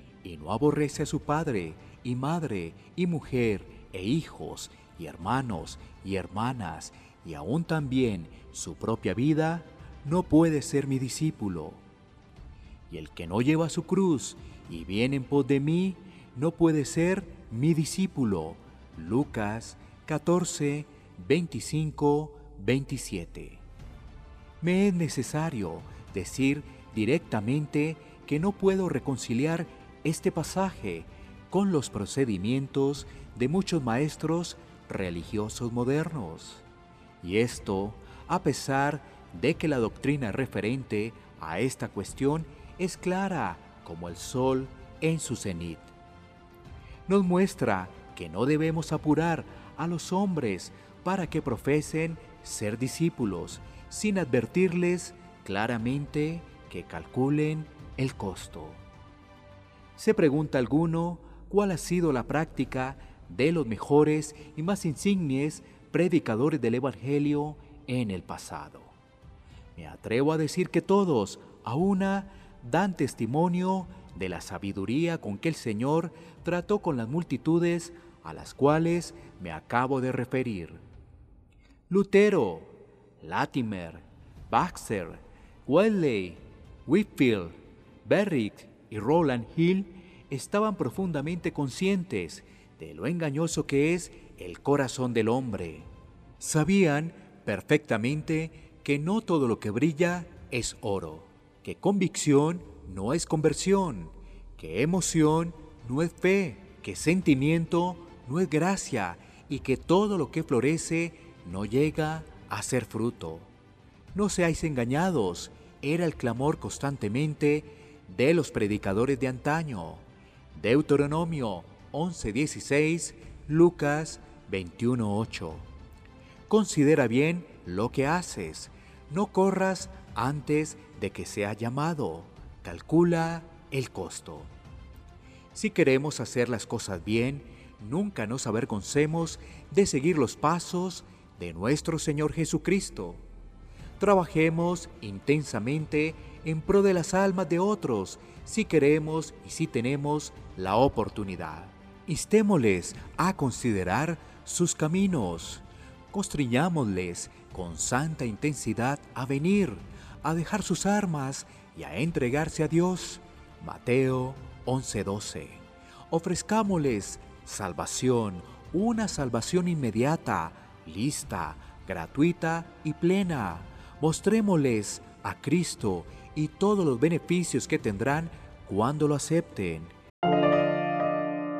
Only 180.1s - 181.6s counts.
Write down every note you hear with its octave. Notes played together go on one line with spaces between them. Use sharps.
D3 F3 F5
D#5
D5
D#5
D#5